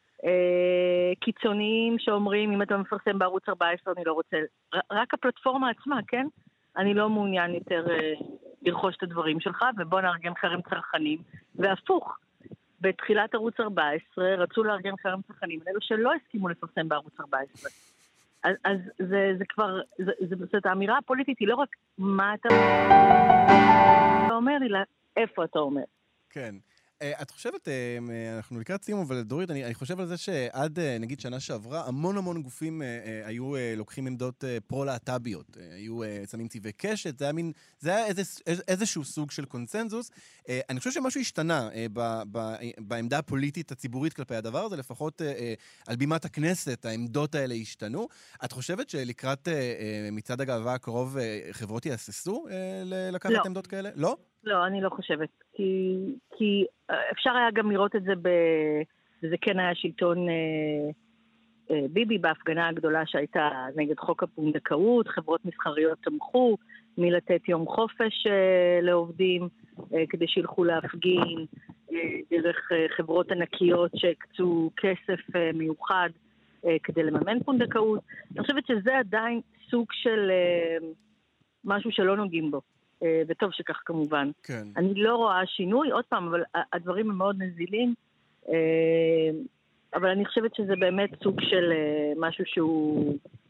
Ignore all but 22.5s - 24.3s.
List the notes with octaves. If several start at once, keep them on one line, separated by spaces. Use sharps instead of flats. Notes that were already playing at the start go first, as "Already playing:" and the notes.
Already playing: A2 G3 D4 F#4 A#4
G5
F#5
F#5
A2 G3 D4 G5
A5
G5
A5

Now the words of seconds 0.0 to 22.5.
אה, קיצוניים שאומרים, אם אתה מפרסם בערוץ 14, אני לא רוצה... רק הפלטפורמה עצמה, כן? אני לא מעוניין יותר אה, לרכוש את הדברים שלך, ובוא נארגן חרם צרכנים. והפוך, בתחילת ערוץ 14 רצו לארגן חרם צרכנים, אלו שלא הסכימו לפרסם בערוץ 14. אז, אז זה, זה כבר, זה, זה, זאת האמירה הפוליטית היא לא רק מה אתה